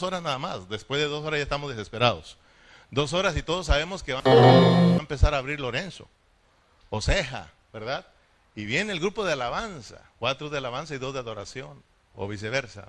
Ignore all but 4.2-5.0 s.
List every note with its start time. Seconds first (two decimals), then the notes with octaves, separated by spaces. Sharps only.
4.26 C3
4.31 A#2
4.37 B2
4.43 C3
4.49 F3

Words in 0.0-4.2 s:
horas nada más, después de dos horas ya estamos desesperados. Dos horas y todos sabemos que va